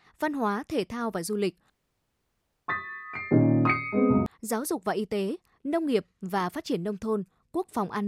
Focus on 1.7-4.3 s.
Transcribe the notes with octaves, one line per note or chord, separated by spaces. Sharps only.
C#6 D#6 A6 B6
C7 D7
A#2 D#3 C#4 D#4
D#6 C7 C#7
G#3 B3 C4
C#2 F#2